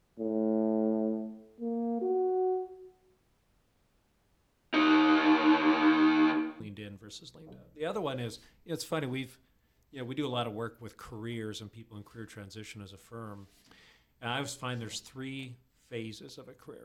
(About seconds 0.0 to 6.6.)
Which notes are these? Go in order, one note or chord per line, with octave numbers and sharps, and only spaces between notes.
A2
A#3
F#4
D#2 D#4